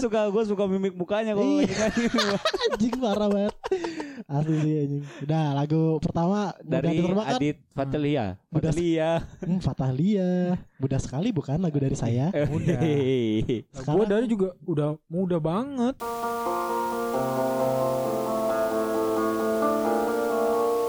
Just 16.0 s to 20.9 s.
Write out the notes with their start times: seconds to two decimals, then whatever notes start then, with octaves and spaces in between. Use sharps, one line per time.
16.01 A#3
16.23 A#3
16.46 F3
16.69 A#3
16.92 A#3
17.13 C3
17.37 C3
17.59 C3
17.81 F3
18.05 A2
18.26 A3
18.49 A2
18.71 A2
18.94 A2
19.16 A2
19.40 A2
19.62 D4
19.85 A#2
20.07 A#2
20.30 A3
20.53 A3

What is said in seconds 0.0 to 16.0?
suka gue suka mimik mukanya kalau Iya. lagi nyanyi. anjing parah banget. Asli sih anjing. Udah lagu pertama Dari Mudah Ditermakan. Adit Fatelia. Mudah- Fatelia. Hmm, Fatahlia. Mudah sekali bukan lagu dari saya? Mudah. Sekarang- Gue dari juga udah mudah banget.